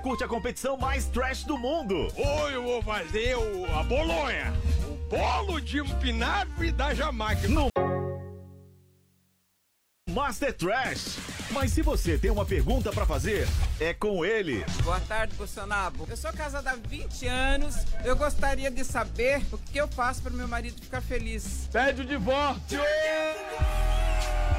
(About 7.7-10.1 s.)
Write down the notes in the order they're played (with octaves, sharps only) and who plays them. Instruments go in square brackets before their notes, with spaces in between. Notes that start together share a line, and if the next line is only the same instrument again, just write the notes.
[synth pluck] F#2 C#3 F#4 G#4 C#5 A#6